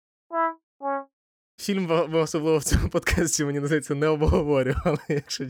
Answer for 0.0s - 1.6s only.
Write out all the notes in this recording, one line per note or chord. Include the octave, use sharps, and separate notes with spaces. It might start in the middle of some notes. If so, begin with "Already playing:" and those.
E4
C#4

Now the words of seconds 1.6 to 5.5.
Фільм ви особливо в цьому подкасті, мені здається, не обговорювали, якщо